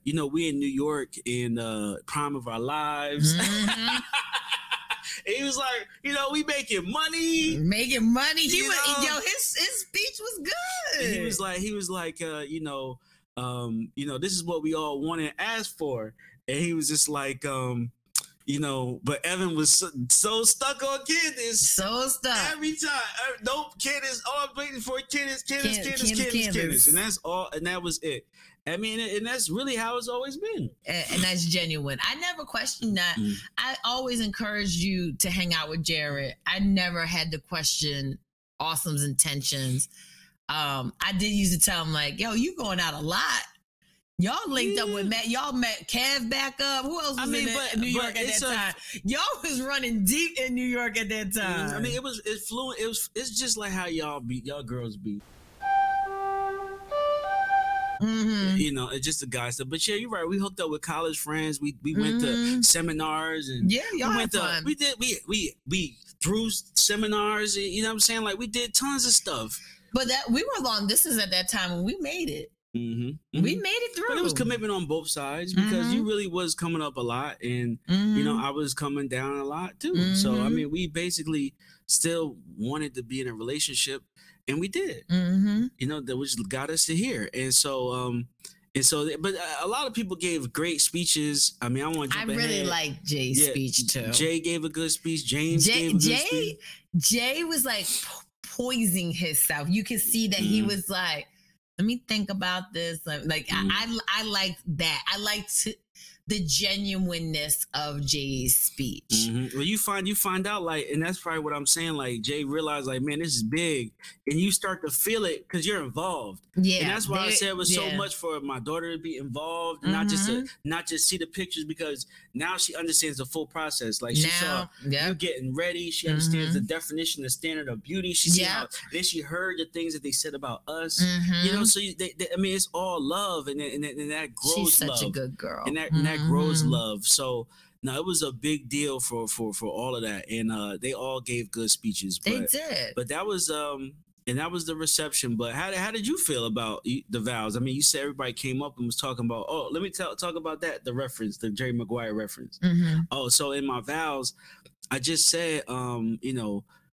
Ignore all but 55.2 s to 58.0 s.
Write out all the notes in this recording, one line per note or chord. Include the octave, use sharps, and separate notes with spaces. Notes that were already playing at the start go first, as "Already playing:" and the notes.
G5
G4
D5
G5